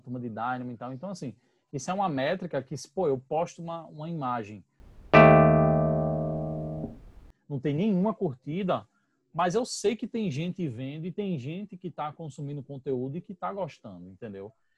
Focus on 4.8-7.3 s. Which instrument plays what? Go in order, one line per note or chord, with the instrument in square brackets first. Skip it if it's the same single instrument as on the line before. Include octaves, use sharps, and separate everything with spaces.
[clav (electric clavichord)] D#2 A3 G4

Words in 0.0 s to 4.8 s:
turma de Dynamo e tal? Então, assim, isso é uma métrica que, pô, eu posto uma, uma imagem,